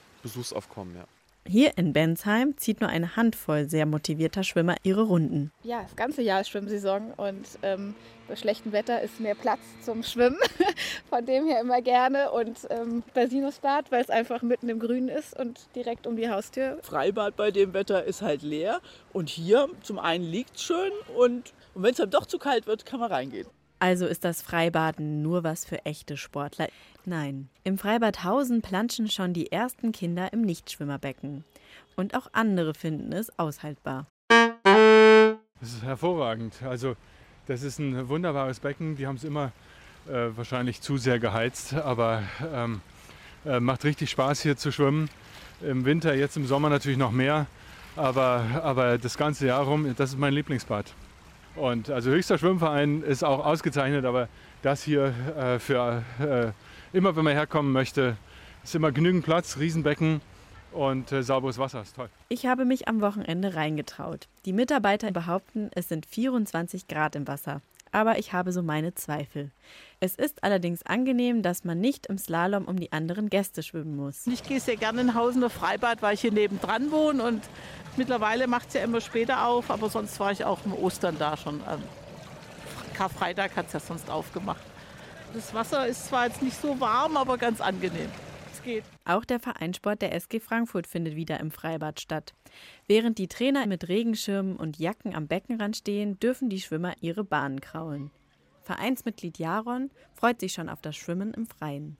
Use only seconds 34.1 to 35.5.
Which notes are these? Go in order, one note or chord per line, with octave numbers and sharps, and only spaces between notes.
A#3
G3
A3